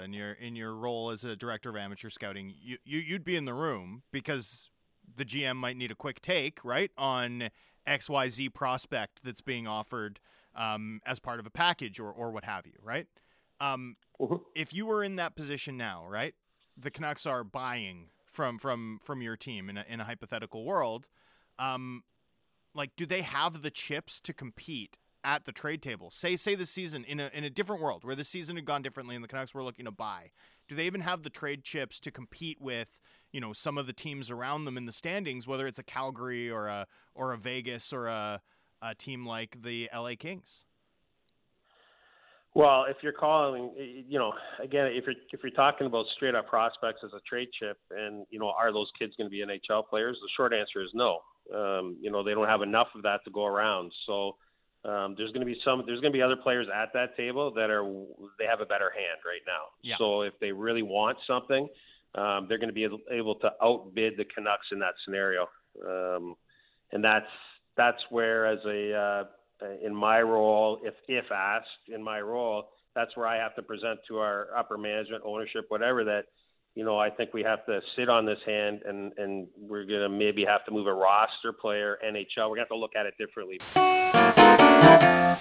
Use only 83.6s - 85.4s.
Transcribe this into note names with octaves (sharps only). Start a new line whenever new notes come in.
F#4
A2 F#3 A#3
G#3 B3 D#4 F4 A4 A#4
A3 A#3 C#4 D4 F#4
E3 G3 A#3 E4
F2 F3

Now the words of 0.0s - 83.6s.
in your in your role as a director of amateur scouting, you, you you'd be in the room because the GM might need a quick take, right, on XYZ prospect that's being offered um, as part of a package or, or what have you, right? Um. If you were in that position now, right, the Canucks are buying from from from your team in a, in a hypothetical world. Um, like do they have the chips to compete at the trade table? Say say the season in a in a different world where the season had gone differently and the Canucks were looking to buy. Do they even have the trade chips to compete with you know some of the teams around them in the standings, whether it's a Calgary or a or a Vegas or a a team like the LA Kings? Well, if you're calling, you know, again, if you're if you're talking about straight up prospects as a trade chip, and you know, are those kids going to be NHL players? The short answer is no. Um, you know, they don't have enough of that to go around. So um, there's going to be some. There's going to be other players at that table that are they have a better hand right now. Yeah. So if they really want something, um, they're going to be able, to outbid the Canucks in that scenario. Um, and that's that's where, as a uh, uh, in my role, if if asked in my role, that's where I have to present to our upper management, ownership, whatever that you know I think we have to sit on this hand and and we're gonna maybe have to move a roster player NHL. We're gonna have to look at it differently